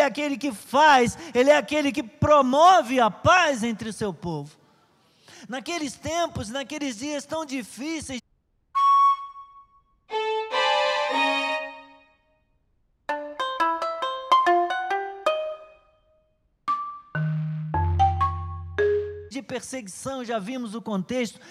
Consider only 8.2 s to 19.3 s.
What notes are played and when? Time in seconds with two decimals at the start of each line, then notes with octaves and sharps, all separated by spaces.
8.75 C#6
10.10 A4
10.52 C5 D5 G#5 A5 B5
11.09 C#4 D#5 A#5 A#6
13.09 D4
13.40 C5
13.60 E4
13.82 E5
14.02 C5
14.32 C6
14.46 F4
14.70 F#5
14.90 G4
15.26 D#5
16.68 D6
17.15 D#3
17.74 F2
18.00 G5
18.21 C#6
18.78 G#4